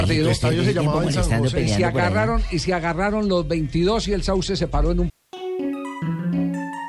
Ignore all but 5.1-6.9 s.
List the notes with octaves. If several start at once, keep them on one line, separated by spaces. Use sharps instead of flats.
F#4
C#4
D#6
B5
E3
F3
C#4
A5
A#5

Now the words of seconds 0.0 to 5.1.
partido. Este estadio se llamaba San se- José. y se agarraron y se agarraron los 22 y el Sauce se paró en un